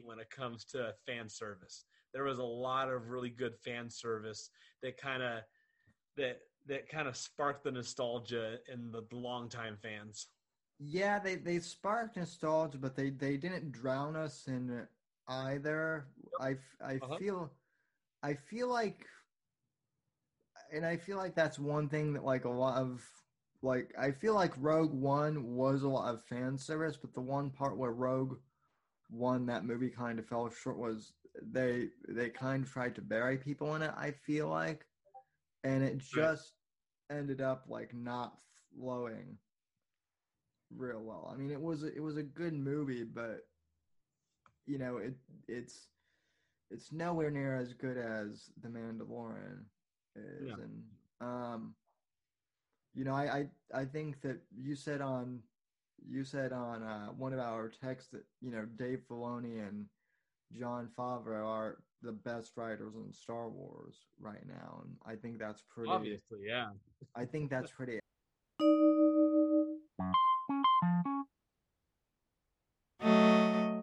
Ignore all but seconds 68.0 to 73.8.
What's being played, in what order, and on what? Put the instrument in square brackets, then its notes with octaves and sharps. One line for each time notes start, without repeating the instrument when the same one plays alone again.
[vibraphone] D#4 D5
[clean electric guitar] F#2
C6
C#4
C6
F3
C#4
[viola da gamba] F#3 A3 D#5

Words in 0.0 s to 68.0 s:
when it comes to fan service. There was a lot of really good fan service that kind of that that kind of sparked the nostalgia in the, the longtime fans. Yeah, they they sparked nostalgia, but they they didn't drown us in either. I I uh-huh. feel I feel like and I feel like that's one thing that like a lot of like I feel like Rogue One was a lot of fan service, but the one part where Rogue One that movie kind of fell short was they they kind of tried to bury people in it. I feel like, and it just ended up like not flowing real well. I mean, it was it was a good movie, but you know it it's it's nowhere near as good as The Mandalorian is, yeah. and um, you know, I, I I think that you said on you said on uh, one of our texts that you know Dave Filoni and Jon Favreau are the best writers in Star Wars right now, and I think that's pretty obviously, yeah. I think that's pretty